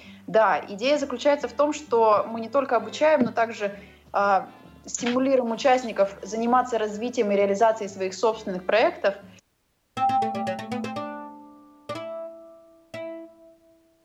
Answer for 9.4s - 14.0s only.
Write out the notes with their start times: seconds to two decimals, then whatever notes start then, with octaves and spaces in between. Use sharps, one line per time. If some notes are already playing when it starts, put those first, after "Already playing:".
9.97 C4
10.09 C4
10.22 A3
10.35 G3
10.47 F#3
10.59 A3
10.72 B3
10.84 C4
10.96 D4
11.89 D4
11.95 E4
12.94 E4